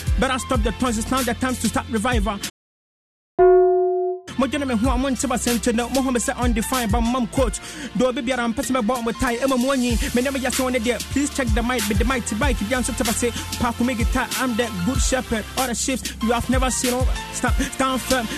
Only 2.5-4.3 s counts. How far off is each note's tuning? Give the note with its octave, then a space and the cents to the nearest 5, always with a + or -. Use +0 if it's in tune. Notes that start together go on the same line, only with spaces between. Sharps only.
F#4 -10 F5 +0